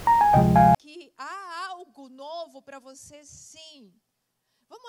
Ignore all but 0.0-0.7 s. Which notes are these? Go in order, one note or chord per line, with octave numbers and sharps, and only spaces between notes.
A#5
G#5
D2 C3 F3 G#3 D#5 G5
F5 G#5